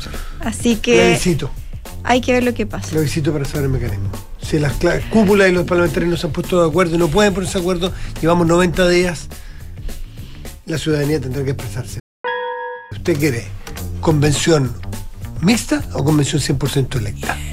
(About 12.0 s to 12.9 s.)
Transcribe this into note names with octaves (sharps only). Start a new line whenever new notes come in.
B4 A#5 G#6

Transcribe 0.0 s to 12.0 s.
Así que Plebiscito. hay que ver lo que pasa. Plebiscito para saber el mecanismo. Si las cúpulas y los parlamentarios no se han puesto de acuerdo y no pueden ponerse de acuerdo, llevamos 90 días, la ciudadanía tendrá que expresarse.